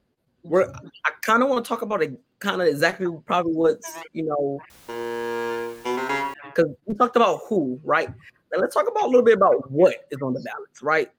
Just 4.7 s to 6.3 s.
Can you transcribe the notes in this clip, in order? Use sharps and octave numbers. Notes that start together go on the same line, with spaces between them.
A#2
B2
C3
C#3